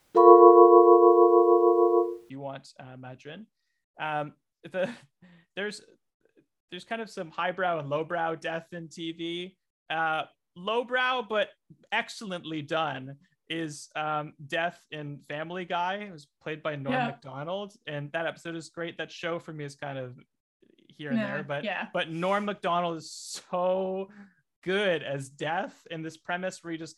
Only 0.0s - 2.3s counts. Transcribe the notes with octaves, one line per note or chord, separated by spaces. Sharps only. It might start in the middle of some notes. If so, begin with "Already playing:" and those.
F4 A4 A#4 F5 B5 C#6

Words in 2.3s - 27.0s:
you want, uh, Madrin. Um, the there's there's kind of some highbrow and lowbrow death in TV. Uh, lowbrow, but excellently done. is um, Death in Family Guy. It was played by Norm Yeah. Macdonald, and that episode is great. That show for me is kind of here and there, but yeah. but Norm Macdonald is so good as Death in this premise where he just